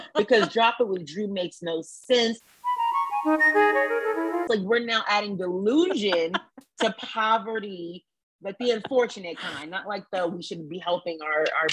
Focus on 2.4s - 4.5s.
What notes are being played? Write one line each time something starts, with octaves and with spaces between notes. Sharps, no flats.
B5
A#5
C#6
G#5
D#4
A#6
G#4
C#5
A#4
A4
E4
F4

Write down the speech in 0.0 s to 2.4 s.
because Drop It with Drew makes no sense.